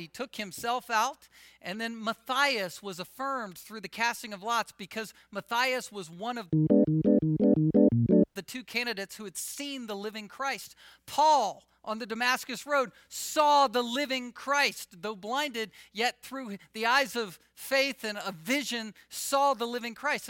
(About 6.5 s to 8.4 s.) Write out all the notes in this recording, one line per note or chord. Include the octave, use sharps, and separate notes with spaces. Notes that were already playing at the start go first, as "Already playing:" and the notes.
D#3
G#3 B3 D4
D#3
G#3 B3 D4
D#3
G#3 B3 D4
D#3
G#3 B3 D4
A#2
F#3 A3 D4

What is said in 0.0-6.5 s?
He took himself out. And then Matthias was affirmed through the casting of lots because Matthias was one of